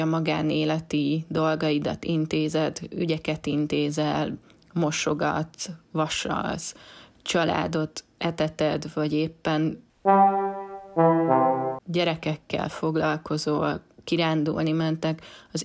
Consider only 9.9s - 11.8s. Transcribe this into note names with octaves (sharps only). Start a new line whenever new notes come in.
G3
E3
C3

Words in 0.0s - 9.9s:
a magánéleti dolgaidat intézed, ügyeket intézel, mosogatsz, vasalsz, családot eteted, vagy éppen